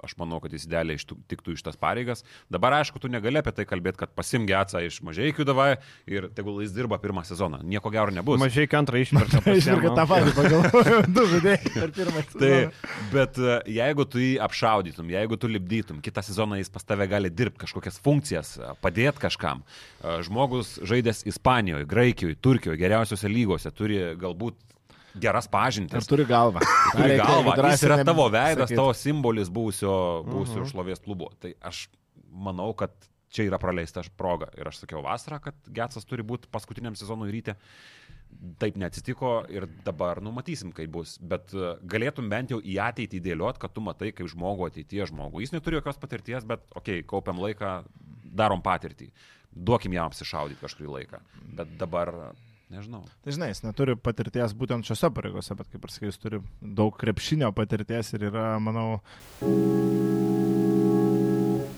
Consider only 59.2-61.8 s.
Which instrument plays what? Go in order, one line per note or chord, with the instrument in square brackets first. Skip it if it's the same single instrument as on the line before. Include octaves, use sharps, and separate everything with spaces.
[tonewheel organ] C3 F#3 G3 C#4 E4 G#4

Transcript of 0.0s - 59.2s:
Aš manau, kad jis idealiai tiktų iš tas pareigas. Dabar, aišku, tu negali apie tai kalbėti, kad pasim Getsą iš mažai davai ir tegul jis dirba pirmą sezoną. Nieko gero nebus. Mažai antrą išperka. Išvirka tą patį, pagalvojau, du žaidėjai per pirmą Tai, sezoną. bet e, jeigu tu jį apšaudytum, jeigu tu lipdytum, kitą sezoną jis pas tave gali dirbti kažkokias funkcijas, padėti kažkam. E, Žmogus žaidęs Ispanijoje, Graikijoje, Turkijoje, geriausiose lygose, turi galbūt geras Ir pažintis. turi galvą. Turi galvą, jis yra tavo veidas, sakyt. tavo simbolis būsio, būsio Mhm. šlovės klubo. Tai aš manau, kad čia yra praleista proga. Ir aš sakiau vasarą, kad Getsas turi būti paskutiniam sezonui ryte. Taip neatsitiko ir dabar numatysim, kaip bus. Bet e, galėtum bent jau į ateitį dėliot, kad tu matai kaip žmogų ateities žmogų. Jis neturi jokios patirties, bet, okei, okay, kaupiam laiką, darom patirtį. Duokim jam apsišaudyti kažkurį laiką. Bet dabar, nežinau. Tai žinai, jis neturi patirties būtent šiose pareigose, bet kaip ir sakai, jis turi daug krepšinio patirties ir yra, manau,